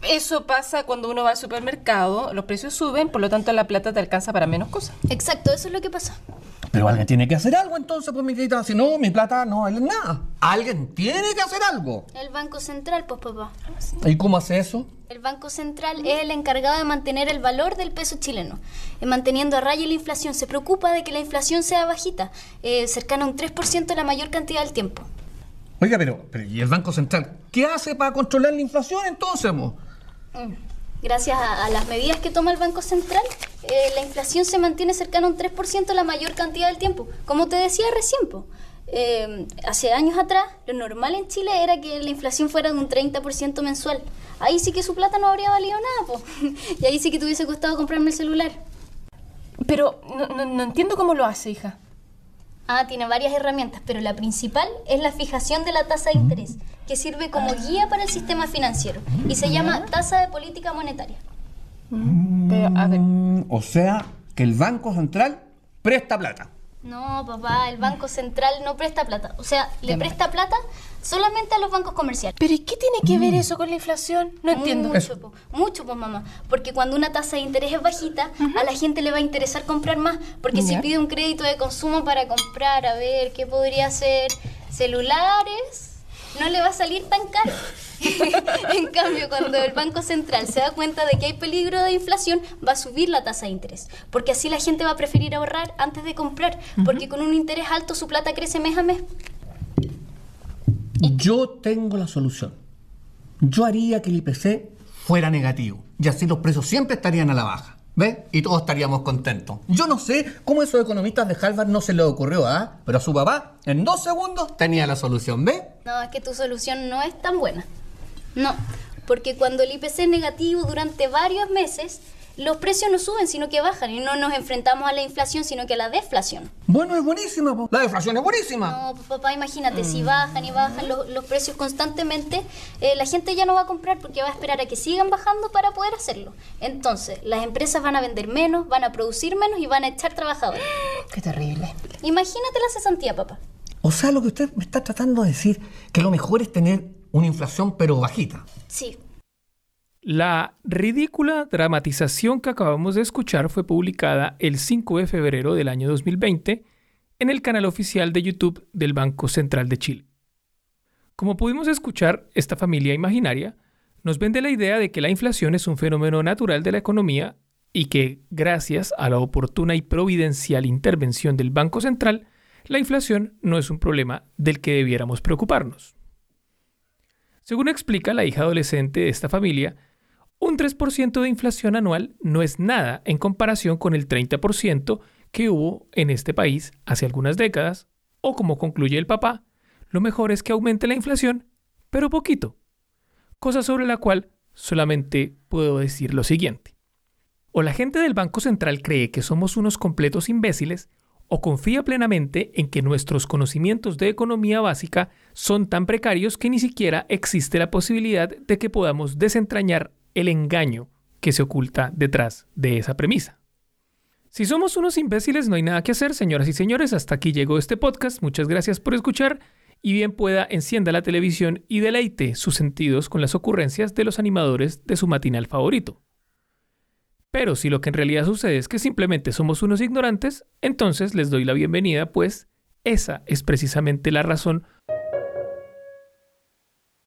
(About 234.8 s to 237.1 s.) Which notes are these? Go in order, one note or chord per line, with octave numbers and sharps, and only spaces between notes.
D#5
C#5
C#5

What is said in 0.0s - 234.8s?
Eso pasa cuando uno va al supermercado, los precios suben, por lo tanto la plata te alcanza para menos cosas. Exacto, eso es lo que pasa. Pero alguien tiene que hacer algo entonces, pues mi querida. Si no, mi plata no vale nada. Alguien tiene que hacer algo. El Banco Central, pues papá. ¿Y cómo hace eso? El Banco Central es el encargado de mantener el valor del peso chileno, eh, manteniendo a raya la inflación. Se preocupa de que la inflación sea bajita, eh, cercana a un 3% la mayor cantidad del tiempo. Oiga, pero, pero, ¿y el Banco Central? ¿Qué hace para controlar la inflación entonces, mo? Mm. Gracias a, a, las medidas que toma el Banco Central, eh, la inflación se mantiene cercana a un 3% la mayor cantidad del tiempo. Como te decía recién, po, eh, hace años atrás, lo normal en Chile era que la inflación fuera de un 30% mensual. Ahí sí que su plata no habría valido nada, po. y ahí sí que te hubiese costado comprarme el celular. Pero no, no, no entiendo cómo lo hace, hija. Ah, tiene varias herramientas, pero la principal es la fijación de la tasa de interés, que sirve como guía para el sistema financiero y se llama tasa de política monetaria. Pero, a ver. O sea, que el Banco Central presta plata. No, papá, el Banco Central no presta plata. O sea, le presta plata solamente a los bancos comerciales. ¿Pero y qué tiene que ver eso con la inflación? No entiendo. Mucho, po, mucho, pues mamá. Porque cuando una tasa de interés es bajita, a la gente le va a interesar comprar más. Porque si pide un crédito de consumo para comprar, a ver, ¿qué podría ser? Celulares, no le va a salir tan caro. en cambio, cuando el Banco Central se da cuenta de que hay peligro de inflación, va a subir la tasa de interés. Porque así la gente va a preferir ahorrar antes de comprar. Porque con un interés alto su plata crece mes a mes. Yo tengo la solución. Yo haría que el IPC fuera negativo. Y así los precios siempre estarían a la baja. ¿Ves? Y todos estaríamos contentos. Yo no sé cómo esos economistas de Harvard no se les ocurrió, ¿ah? Pero a su papá, en dos segundos, tenía la solución. ¿Ves? No, es que tu solución no es tan buena. No, porque cuando el IPC es negativo durante varios meses, los precios no suben, sino que bajan y no nos enfrentamos a la inflación, sino que a la deflación. Bueno, es buenísima. po. La deflación es buenísima. No, pues, papá, imagínate, si bajan y bajan los, los precios constantemente, eh, la gente ya no va a comprar porque va a esperar a que sigan bajando para poder hacerlo. Entonces, las empresas van a vender menos, van a producir menos y van a echar trabajadores. Qué terrible. Imagínate la cesantía, papá. O sea, lo que usted me está tratando de decir, que lo mejor es tener una inflación pero bajita. Sí, La ridícula dramatización que acabamos de escuchar fue publicada el 5 de febrero del año 2020 en el canal oficial de YouTube del Banco Central de Chile. Como pudimos escuchar, esta familia imaginaria nos vende la idea de que la inflación es un fenómeno natural de la economía y que, gracias a la oportuna y providencial intervención del Banco Central, la inflación no es un problema del que debiéramos preocuparnos. Según explica la hija adolescente de esta familia, un 3% de inflación anual no es nada en comparación con el 30% que hubo en este país hace algunas décadas, o como concluye el papá, lo mejor es que aumente la inflación, pero poquito. Cosa sobre la cual solamente puedo decir lo siguiente. O la gente del Banco Central cree que somos unos completos imbéciles, o confía plenamente en que nuestros conocimientos de economía básica son tan precarios que ni siquiera existe la posibilidad de que podamos desentrañar el engaño que se oculta detrás de esa premisa. Si somos unos imbéciles no hay nada que hacer, señoras y señores, hasta aquí llegó este podcast, muchas gracias por escuchar y bien pueda encienda la televisión y deleite sus sentidos con las ocurrencias de los animadores de su matinal favorito. Pero si lo que en realidad sucede es que simplemente somos unos ignorantes, entonces les doy la bienvenida, pues esa es precisamente la razón